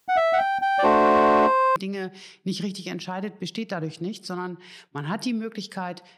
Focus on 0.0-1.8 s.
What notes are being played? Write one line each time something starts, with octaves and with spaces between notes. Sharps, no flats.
F#5
E5
F#5
G5
G5
D5
A3 D4 F#4 C5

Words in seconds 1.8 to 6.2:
Dinge nicht richtig entscheidet, besteht dadurch nicht, sondern man hat die Möglichkeit,